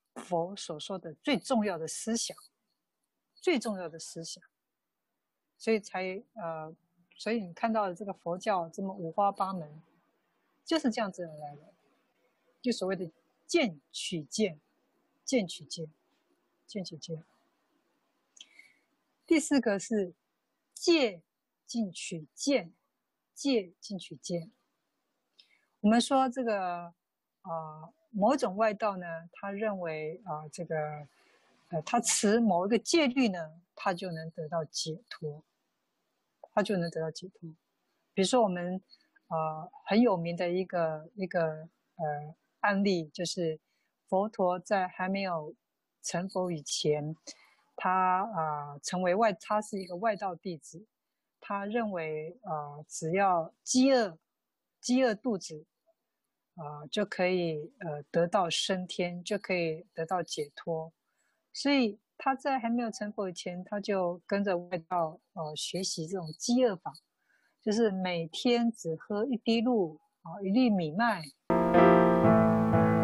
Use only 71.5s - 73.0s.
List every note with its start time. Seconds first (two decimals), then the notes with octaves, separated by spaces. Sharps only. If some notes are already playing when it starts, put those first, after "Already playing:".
Already playing: F3 A#3 E4 G4
71.74 F3 A#3 E4 G4
72.23 A2 E3 A3
72.73 A2 E3 A3